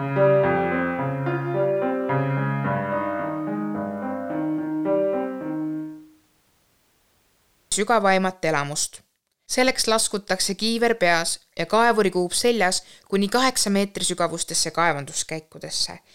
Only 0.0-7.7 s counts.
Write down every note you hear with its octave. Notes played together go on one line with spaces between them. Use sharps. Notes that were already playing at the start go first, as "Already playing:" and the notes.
Already playing: C#3
G3
F2
C4
C#3
F4
G3
C4
C#3
G#3
G2
D#4
D#3
G#3
G2
C4
D#3
D#3
G3
C4
D#3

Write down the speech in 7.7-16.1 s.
sügavaimat elamust. selleks laskutakse kiiver peas ja kaevurikuup seljas kuni kaheksa meetri sügavustesse kaevanduskäikudesse,